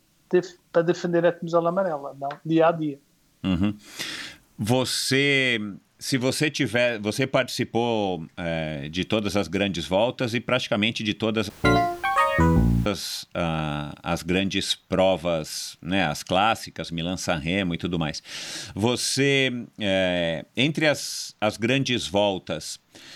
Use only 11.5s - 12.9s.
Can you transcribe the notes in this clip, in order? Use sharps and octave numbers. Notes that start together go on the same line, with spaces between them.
A#1 D3 F#3 F5 C6 B6
F4
G5 C#6
C#5 D#5 A#5 C#6
E2 B4
A#1